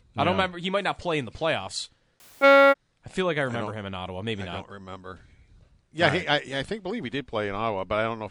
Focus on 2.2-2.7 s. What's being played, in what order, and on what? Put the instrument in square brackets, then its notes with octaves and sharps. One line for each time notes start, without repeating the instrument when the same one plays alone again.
[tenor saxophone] C#4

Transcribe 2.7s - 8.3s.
I feel like I remember I him in Ottawa. Maybe I not. I don't remember. Yeah, right. he, I, I, think believe he did play in Ottawa, but I don't know if